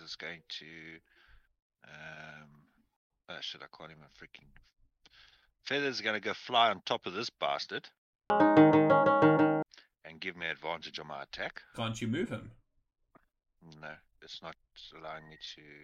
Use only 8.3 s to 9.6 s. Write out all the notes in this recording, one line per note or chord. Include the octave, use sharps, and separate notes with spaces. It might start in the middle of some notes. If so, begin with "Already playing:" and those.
Already playing: G#3 C#4
D#4
D#3
D#3
C#4
C#4
D#3
D#3